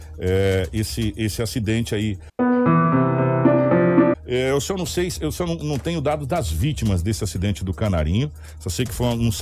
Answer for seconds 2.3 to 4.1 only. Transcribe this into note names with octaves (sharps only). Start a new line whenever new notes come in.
B3
E3
C3
C3
D4
F3
D4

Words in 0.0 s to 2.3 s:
É, esse, esse acidente aí.